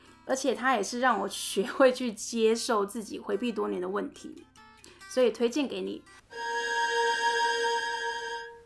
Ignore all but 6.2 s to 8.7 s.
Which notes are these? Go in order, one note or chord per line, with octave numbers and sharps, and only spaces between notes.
A#4 A#5 G6 G#6